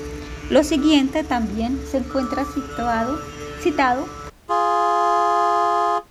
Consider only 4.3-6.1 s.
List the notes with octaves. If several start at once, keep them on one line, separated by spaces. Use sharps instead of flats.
F4 G#4